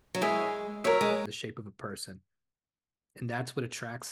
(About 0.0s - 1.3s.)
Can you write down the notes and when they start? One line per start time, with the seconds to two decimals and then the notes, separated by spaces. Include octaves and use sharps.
0.15 F#3
0.21 G#3 E4 G#4 C#5 E5
0.84 F#3 A#4 C#5 E5
1.01 G#3